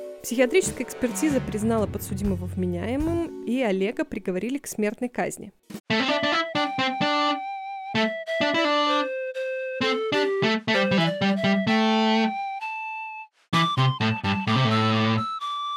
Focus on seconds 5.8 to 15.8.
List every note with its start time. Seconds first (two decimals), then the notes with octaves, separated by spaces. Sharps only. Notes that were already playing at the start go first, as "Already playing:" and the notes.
5.90 A3
6.00 C4
6.08 D4 E5
6.23 D4
6.32 E4
6.55 D4 G5
6.79 C4
7.02 D4
7.95 A3 E5
8.26 E5
8.41 D4
8.54 E4 D5
8.65 D4
8.88 C5
9.34 C5
9.81 C4 A4
10.12 D4 G4
10.43 A3
10.68 A3
10.74 G3 C5
10.91 G3
10.98 E3 E5
11.06 D5
11.22 G3
11.28 D5
11.36 E5
11.44 G3
11.67 A3 G5
12.61 A5
13.53 E3 D6
13.77 C3 C6
14.00 A2 A5
14.24 G2 A5
14.47 A2 D6
14.55 C3
14.65 A2
14.70 E6
14.94 D6
15.17 E6
15.40 D6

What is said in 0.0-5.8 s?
Психиатрическая экспертиза признала подсудимого вменяемым, и Олега приговорили к смертной казни.